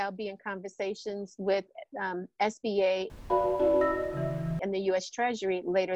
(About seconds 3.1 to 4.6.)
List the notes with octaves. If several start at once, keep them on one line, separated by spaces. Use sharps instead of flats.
F#4 B4 D5 F5 A5 B5
C#4 E4 F#4 D5 A5
D#5 E6 A#6
C#3 E3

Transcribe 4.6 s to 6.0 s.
and the U.S. Treasury later